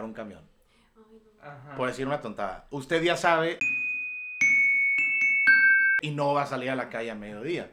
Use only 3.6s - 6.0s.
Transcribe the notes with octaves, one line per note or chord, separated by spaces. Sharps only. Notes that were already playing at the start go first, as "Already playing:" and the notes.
D#7
C#7
E7
C#7
G6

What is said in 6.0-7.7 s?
y no va a salir a la calle a mediodía